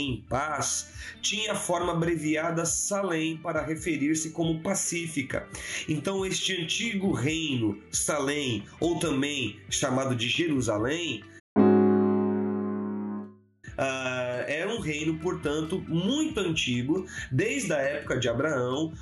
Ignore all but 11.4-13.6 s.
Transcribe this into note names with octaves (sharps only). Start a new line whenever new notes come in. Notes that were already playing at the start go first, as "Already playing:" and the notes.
G#2 G#3 C#4 F#4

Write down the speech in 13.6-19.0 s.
Uh, era um reino, portanto, muito antigo, desde a época de Abraão,